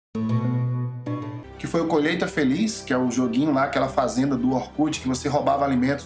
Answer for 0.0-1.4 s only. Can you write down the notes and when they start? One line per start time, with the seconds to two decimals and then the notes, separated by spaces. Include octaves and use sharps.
0.15 A2 A3
0.29 B2
0.45 B3
1.06 B2 D4
1.22 A2